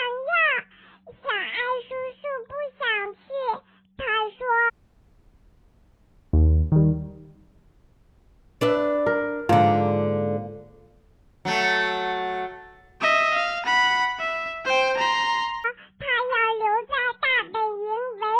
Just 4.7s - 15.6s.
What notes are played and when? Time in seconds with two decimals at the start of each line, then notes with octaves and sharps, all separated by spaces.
6.33 D#2
6.72 D#3 G3
8.61 D4 B4 E5
9.06 A#4
9.49 G#2 D3 F3 A#3
11.45 F#3 A3
13.01 D#5 E5
13.34 F5
13.65 F#5 B5
14.19 E5
14.65 C5 G5
14.97 A#5 C6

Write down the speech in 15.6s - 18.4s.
他要留在大本营维